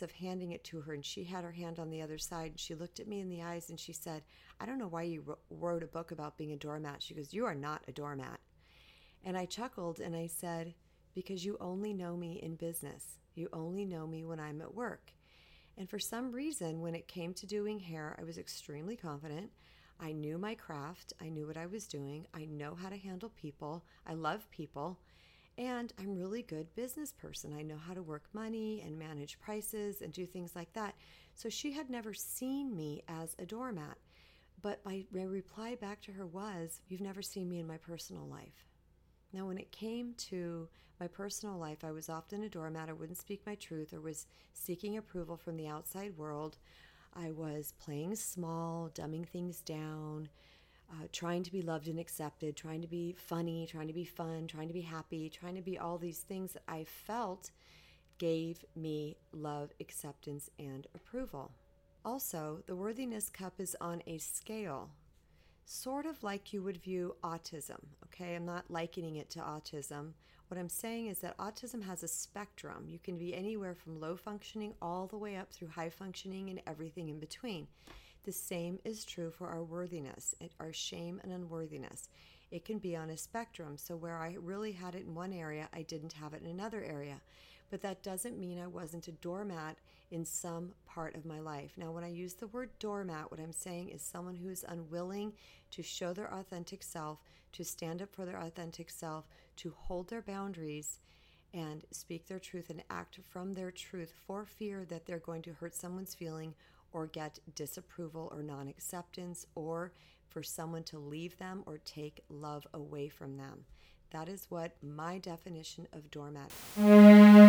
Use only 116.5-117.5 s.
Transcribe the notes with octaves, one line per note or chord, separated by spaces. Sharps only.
G#3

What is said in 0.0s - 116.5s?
of handing it to her, and she had her hand on the other side. And she looked at me in the eyes and she said, I don't know why you wrote a book about being a doormat. She goes, You are not a doormat. And I chuckled and I said, Because you only know me in business. You only know me when I'm at work. And for some reason, when it came to doing hair, I was extremely confident. I knew my craft. I knew what I was doing. I know how to handle people. I love people. And I'm really good business person. I know how to work money and manage prices and do things like that. So she had never seen me as a doormat. But my, reply back to her was, You've never seen me in my personal life. Now, when it came to my personal life, I was often a doormat. I wouldn't speak my truth or was seeking approval from the outside world. I was playing small, dumbing things down, uh, trying to be loved and accepted, trying to be funny, trying to be fun, trying to be happy, trying to be all these things that I felt gave me love, acceptance, and approval. Also, the worthiness cup is on a scale. Sort of like you would view autism. Okay, I'm not likening it to autism. What I'm saying is that autism has a spectrum. You can be anywhere from low functioning all the way up through high functioning and everything in between. The same is true for our worthiness, our shame and unworthiness. It can be on a spectrum. So, where I really had it in one area, I didn't have it in another area. But that doesn't mean I wasn't a doormat in some part of my life. Now, when I use the word doormat, what I'm saying is someone who is unwilling to show their authentic self, to stand up for their authentic self, to hold their boundaries and speak their truth and act from their truth for fear that they're going to hurt someone's feeling or get disapproval or non acceptance or for someone to leave them or take love away from them. That is what my definition of doormat